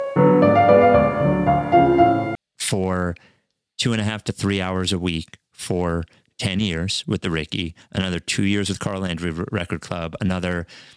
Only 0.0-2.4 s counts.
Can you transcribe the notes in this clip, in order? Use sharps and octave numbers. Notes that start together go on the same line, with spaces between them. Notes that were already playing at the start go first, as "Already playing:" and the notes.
Already playing: C#5
D3 F#3 B3
G#2 D5
F5
G#3 B3 D5
F5
D2 D5
D3 F#3
D2 F5
C#3 F3 F5
A2 F5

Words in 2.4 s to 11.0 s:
for two and a half to three hours a week for 10 years with the Ricky, another two years with Carl Landry Record Club, another